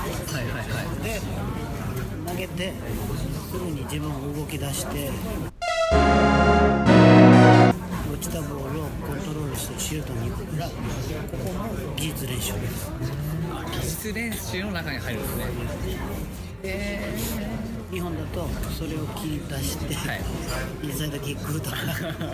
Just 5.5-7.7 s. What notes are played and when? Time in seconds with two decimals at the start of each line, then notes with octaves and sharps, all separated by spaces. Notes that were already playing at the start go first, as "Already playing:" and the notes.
5.62 F5
5.68 E5
5.91 D2 C#3 F3 G#3 F5
6.86 A#2 F#3 B3 D#4 E5
7.33 G5
7.43 F#5
7.53 F5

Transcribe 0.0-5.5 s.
はいはい。で投げてすぐに自分も動き出して